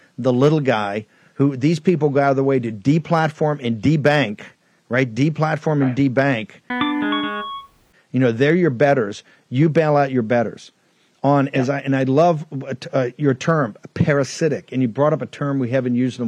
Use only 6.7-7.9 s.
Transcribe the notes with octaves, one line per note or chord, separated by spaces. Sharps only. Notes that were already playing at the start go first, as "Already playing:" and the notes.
Already playing: B3
D4 D6
G#3
C#6
G#3